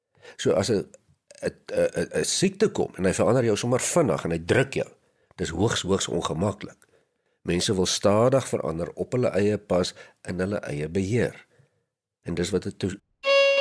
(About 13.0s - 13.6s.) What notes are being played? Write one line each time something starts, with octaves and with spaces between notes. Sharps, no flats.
C#5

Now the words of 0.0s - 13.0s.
So as 'n 'n 'n siekte kom en hy verander jou sommer vinnig en hy druk jou. Dis hoogs hoogs ongemaklik. Mense wil stadig verander op hulle eie pas in hulle eie beheer. En dis wat 'n